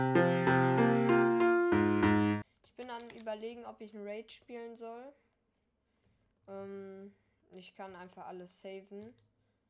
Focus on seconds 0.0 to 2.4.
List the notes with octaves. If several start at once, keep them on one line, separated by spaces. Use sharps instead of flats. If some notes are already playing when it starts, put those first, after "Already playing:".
Already playing: C3
F3
C3
A#3
F4
F4
G#2
G#2